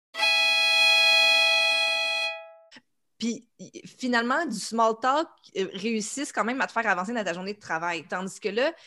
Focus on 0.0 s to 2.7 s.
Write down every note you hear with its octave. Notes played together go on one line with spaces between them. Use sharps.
E5 G#5